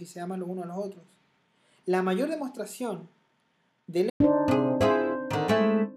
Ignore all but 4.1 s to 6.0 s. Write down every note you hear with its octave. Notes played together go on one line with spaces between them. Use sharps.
D4 D#4 C5
C3 C4 G#4
E4 F4 G#4 C5
D3 D#3
G#3 A3 E4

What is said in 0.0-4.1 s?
y se aman los unos a los otros. La mayor demostración del